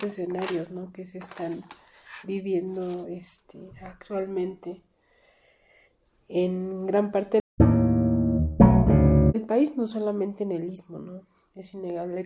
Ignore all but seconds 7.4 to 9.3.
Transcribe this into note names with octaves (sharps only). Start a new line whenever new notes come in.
D#2 A2
B1 F#3 A3
D2 G#2 C#3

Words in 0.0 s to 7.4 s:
escenarios, ¿no? Que se están viviendo este, actualmente en gran parte